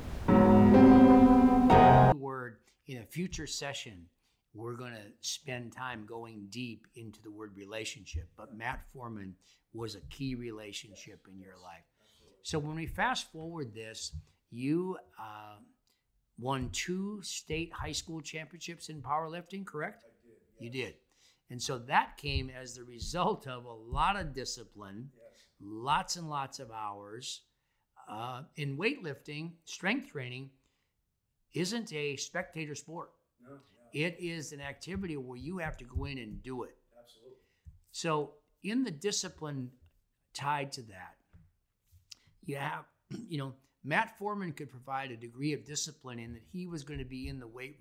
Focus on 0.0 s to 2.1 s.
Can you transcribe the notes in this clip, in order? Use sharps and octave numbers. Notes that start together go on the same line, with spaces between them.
G#2 F#3 B3
G3 G#3 C4
C3 G#3 F#5 A#5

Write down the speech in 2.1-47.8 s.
word in a future session, we're going to spend time going deep into the word relationship. But Matt Foreman was a key relationship in your life. So when we fast forward this, you uh, won two state high school championships in powerlifting, correct? I did. Yes. You did. And so that came as the result of a lot of discipline, yes. lots and lots of hours. Uh, in weightlifting, strength training isn't a spectator sport. No. It is an activity where you have to go in and do it. Absolutely. So, in the discipline tied to that, you have, you know, Matt Foreman could provide a degree of discipline in that he was going to be in the weight